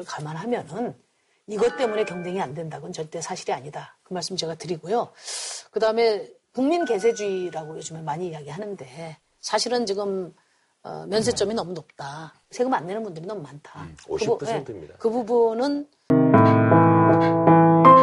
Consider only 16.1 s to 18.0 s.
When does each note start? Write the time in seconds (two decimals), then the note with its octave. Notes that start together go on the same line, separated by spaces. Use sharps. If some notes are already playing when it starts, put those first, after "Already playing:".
Already playing: C3 D#3
16.34 A2
16.71 E3
17.09 E3
17.47 E3
17.85 C4 C6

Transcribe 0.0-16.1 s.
감안하면은 이것 때문에 경쟁이 안 된다고는 절대 사실이 아니다. 그 말씀 제가 드리고요. 그 다음에 국민 개세주의라고 요즘에 많이 이야기하는데 사실은 지금 어, 면세점이 너무 높다. 세금 안 내는 분들이 너무 많다. 음, 50%입니다. 그, 부, 그 부분은